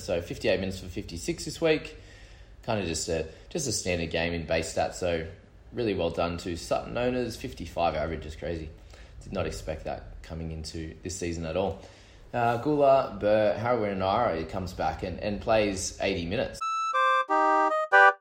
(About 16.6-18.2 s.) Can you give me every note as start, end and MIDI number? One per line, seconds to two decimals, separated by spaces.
16.61 16.91 88
16.94 17.21 72
16.94 17.21 86
17.29 17.68 63
17.29 17.68 67
17.70 17.84 75
17.92 18.09 67
17.92 18.09 71
17.92 18.09 74
17.92 18.09 79